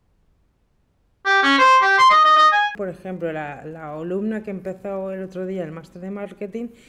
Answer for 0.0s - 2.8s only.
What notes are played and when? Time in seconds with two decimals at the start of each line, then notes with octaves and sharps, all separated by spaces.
1.26 G4
1.43 C#4
1.58 C5
1.82 G4
1.98 C6
2.10 D#5
2.24 D#5
2.36 D#5
2.52 G#5